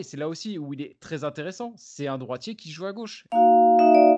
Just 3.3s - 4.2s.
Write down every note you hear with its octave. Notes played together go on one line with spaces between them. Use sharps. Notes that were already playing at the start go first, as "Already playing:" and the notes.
A#3 D#4 F#4 F5
A#3 D#4 F#4 E5
D5